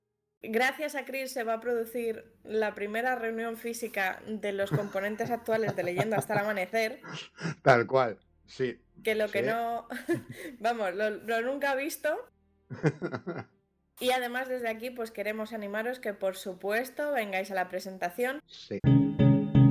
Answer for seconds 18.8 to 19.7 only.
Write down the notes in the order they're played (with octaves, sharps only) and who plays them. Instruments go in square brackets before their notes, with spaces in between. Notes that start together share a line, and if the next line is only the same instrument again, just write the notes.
[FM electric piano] C3 D#3 G#3 C#4
C3 D#3 G#3 C#4
C3 D#3 G#3 C#4